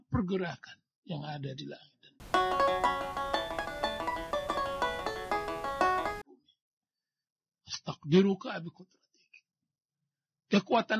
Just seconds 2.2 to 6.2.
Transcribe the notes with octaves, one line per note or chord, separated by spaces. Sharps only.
F#3 F#4
C#4
C#5
F#3
C#4 B5
F#3
C#4
E3 A5
E3
G#5
D4
A3 A5
E3
B5
E3
F#3 D5
F#3 D5
C#5
C#4
A3 B4
F#3
A4
F#3
E3 G#4
E3
C#4
G#3 F#4
E3
G#4